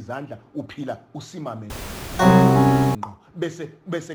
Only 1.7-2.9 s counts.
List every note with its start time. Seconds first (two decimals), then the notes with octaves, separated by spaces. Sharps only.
2.19 C2 F#3 F#4
2.55 C#4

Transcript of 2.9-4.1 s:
ngqo. Bese bese